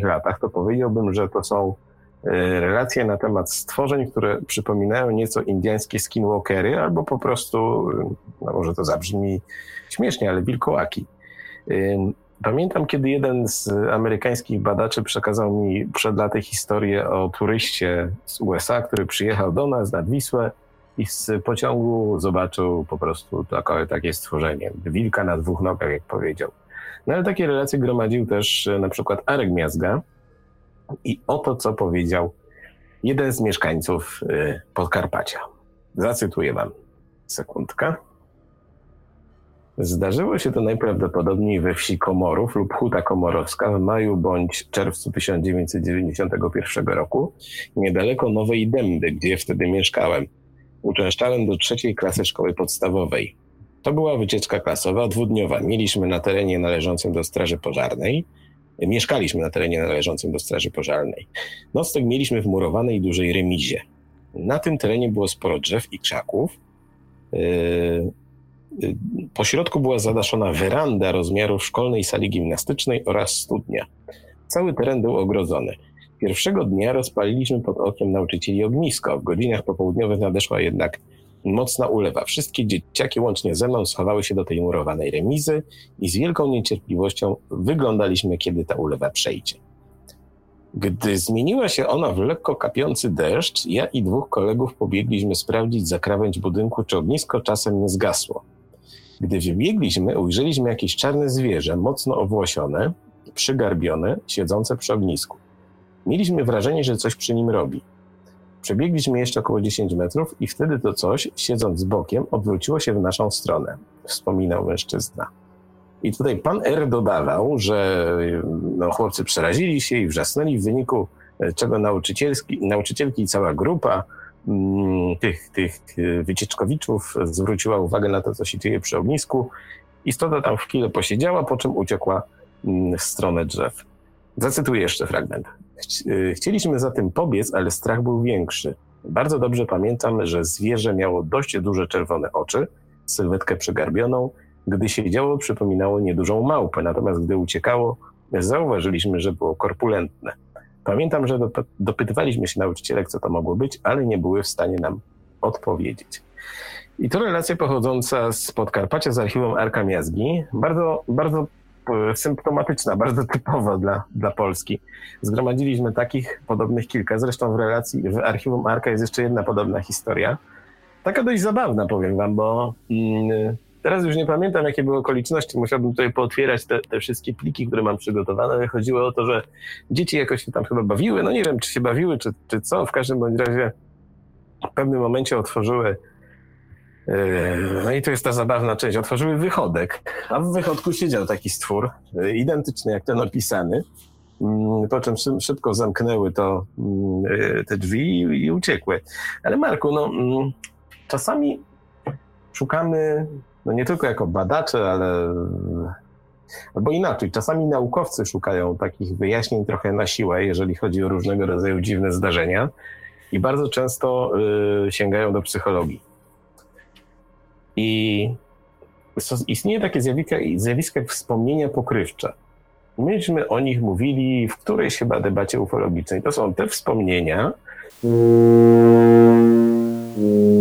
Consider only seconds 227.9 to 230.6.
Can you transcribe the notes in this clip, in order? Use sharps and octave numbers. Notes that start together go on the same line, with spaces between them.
A#2
G#2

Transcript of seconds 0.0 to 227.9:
latach, to powiedziałbym, że to są E, relacje na temat stworzeń, które przypominają nieco indyjskie skinwalkery, albo po prostu, no może to zabrzmi śmiesznie, ale wilkołaki. E, pamiętam, kiedy jeden z amerykańskich badaczy przekazał mi przed laty historię o turyście z USA, który przyjechał do nas nad Wisłę i z pociągu zobaczył po prostu takie, takie stworzenie. Wilka na dwóch nogach, jak powiedział. No ale takie relacje gromadził też na przykład Arek Miazga, i oto, co powiedział jeden z mieszkańców y, Podkarpacia. Zacytuję wam. Sekundkę. Zdarzyło się to najprawdopodobniej we wsi Komorów lub Huta Komorowska w maju bądź czerwcu 1991 roku, niedaleko Nowej Dęby, gdzie wtedy mieszkałem. Uczęszczałem do trzeciej klasy szkoły podstawowej. To była wycieczka klasowa dwudniowa. Mieliśmy na terenie należącym do Straży Pożarnej Mieszkaliśmy na terenie należącym do Straży Pożarnej. Nocleg mieliśmy w murowanej dużej remizie. Na tym terenie było sporo drzew i krzaków. Po środku była zadaszona weranda rozmiarów szkolnej sali gimnastycznej oraz studnia. Cały teren był ogrodzony. Pierwszego dnia rozpaliliśmy pod okiem nauczycieli ognisko. W godzinach popołudniowych nadeszła jednak Mocna ulewa. Wszystkie dzieciaki łącznie ze mną schowały się do tej murowanej remizy i z wielką niecierpliwością wyglądaliśmy, kiedy ta ulewa przejdzie. Gdy zmieniła się ona w lekko kapiący deszcz, ja i dwóch kolegów pobiegliśmy sprawdzić za krawędź budynku, czy ognisko czasem nie zgasło. Gdy wybiegliśmy, ujrzeliśmy jakieś czarne zwierzę, mocno owłosione, przygarbione, siedzące przy ognisku. Mieliśmy wrażenie, że coś przy nim robi. Przebiegliśmy jeszcze około 10 metrów i wtedy to coś, siedząc z bokiem, odwróciło się w naszą stronę, wspominał mężczyzna. I tutaj pan R dodawał, że no, chłopcy przerazili się i wrzasnęli, w wyniku e, czego nauczycielki i cała grupa tych, tych e, wycieczkowiczów zwróciła uwagę na to, co się dzieje przy ognisku. Istota tam chwilę posiedziała, po czym uciekła mm, w stronę drzew. Zacytuję jeszcze fragment. Y, chcieliśmy za tym pobiec, ale strach był większy. Bardzo dobrze pamiętam, że zwierzę miało dość duże czerwone oczy, sylwetkę przygarbioną. Gdy siedziało, przypominało niedużą małpę, natomiast gdy uciekało, zauważyliśmy, że było korpulentne. Pamiętam, że dopytywaliśmy się nauczycielek, co to mogło być, ale nie były w stanie nam odpowiedzieć. I to relacja pochodząca z Podkarpacia, z archiwum Arka Miazgi, bardzo, bardzo e, symptomatyczna, bardzo typowa dla, dla Polski. Zgromadziliśmy takich podobnych kilka. Zresztą w relacji, w archiwum Arka jest jeszcze jedna podobna historia. Taka dość zabawna, powiem wam, bo mm, teraz już nie pamiętam, jakie były okoliczności. Musiałbym tutaj pootwierać te, te wszystkie pliki, które mam przygotowane, ale chodziło o to, że dzieci jakoś się tam chyba bawiły. No nie wiem, czy się bawiły, czy, czy co. W każdym bądź razie w pewnym momencie otworzyły no i to jest ta zabawna część. Otworzyły wychodek, a w wychodku siedział taki stwór, e, identyczny jak ten opisany, mm, po czym szybko zamknęły to, mm, e, te drzwi i uciekły. Ale Marku, no, mm, czasami szukamy, no nie tylko jako badacze, ale albo inaczej, czasami naukowcy szukają takich wyjaśnień trochę na siłę, jeżeli chodzi o różnego rodzaju dziwne zdarzenia i bardzo często y, sięgają do psychologii. I istnieje takie zjawisko, zjawisko jak wspomnienia pokrywcze. Myśmy o nich mówili w którejś chyba debacie ufologicznej. To są te wspomnienia,